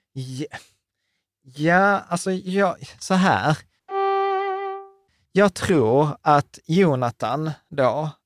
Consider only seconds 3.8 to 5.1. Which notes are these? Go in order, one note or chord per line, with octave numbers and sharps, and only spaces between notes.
G4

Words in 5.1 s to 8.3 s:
Jag tror att Jonathan då,